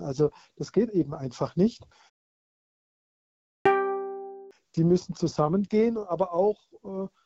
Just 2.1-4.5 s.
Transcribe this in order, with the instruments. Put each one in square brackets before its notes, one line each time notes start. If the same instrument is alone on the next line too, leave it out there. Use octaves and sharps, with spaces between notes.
[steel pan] G4 G5